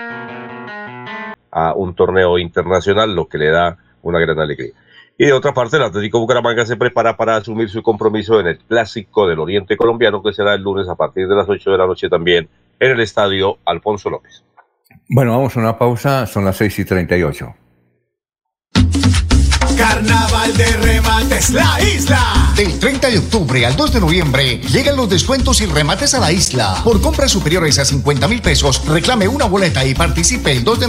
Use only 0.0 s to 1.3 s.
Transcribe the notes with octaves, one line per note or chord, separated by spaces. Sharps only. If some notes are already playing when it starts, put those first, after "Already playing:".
Already playing: A#3
B2
B2
B2
G#3
B2
G#3 A3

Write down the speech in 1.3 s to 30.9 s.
a un torneo internacional, lo que le da una gran alegría. Y de otra parte, el Atlético Bucaramanga se prepara para asumir su compromiso en el Clásico del Oriente Colombiano, que será el lunes a partir de las 8 de la noche también en el Estadio Alfonso López. Bueno, vamos a una pausa, son las 6 y 38. Carnaval de remates La Isla. Del 30 de octubre al 2 de noviembre llegan los descuentos y remates a la isla. Por compras superiores a 50 mil pesos, reclame una boleta y participe el 2 de